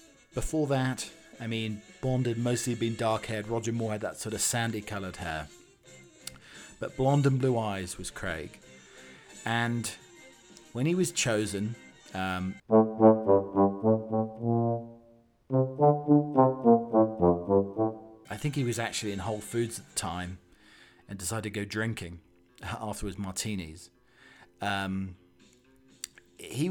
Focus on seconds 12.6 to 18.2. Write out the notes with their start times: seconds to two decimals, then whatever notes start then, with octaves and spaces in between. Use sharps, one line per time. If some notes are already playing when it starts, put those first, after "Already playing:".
12.71 A2
13.00 A2
13.27 G2
13.55 G2
13.84 A2
14.12 A2
14.40 A#2
15.52 C3
15.80 D3
16.08 D3
16.36 C3
16.64 A#2
16.92 A2
17.21 F2
17.49 G2
17.77 A2